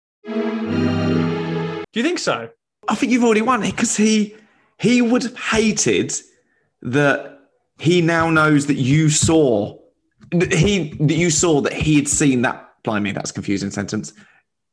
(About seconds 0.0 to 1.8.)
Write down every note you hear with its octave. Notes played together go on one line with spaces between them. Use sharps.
A3 A#3 E4 G#4
G2 E3 B3 G4 D#5 F6
E3 G#4 A4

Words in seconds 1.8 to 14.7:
Do you think so? I think you've already won because he he would have hated that he now knows that you saw that he that you saw that he had seen that. Blimey, that's a confusing sentence.